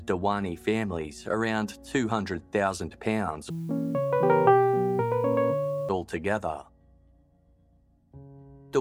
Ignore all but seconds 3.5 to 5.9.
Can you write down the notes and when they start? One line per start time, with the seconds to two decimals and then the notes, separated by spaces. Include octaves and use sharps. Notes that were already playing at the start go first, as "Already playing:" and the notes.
Already playing: E3
3.69 A#3 C#4
3.95 C#3 C#5
4.13 B4
4.20 E3 B3 G4
4.30 A#4
4.46 B2 G4
4.73 F#3 B3
4.99 A#2 A#4
5.12 B4
5.24 A#3 C#4 C#5
5.37 C#5
5.50 D3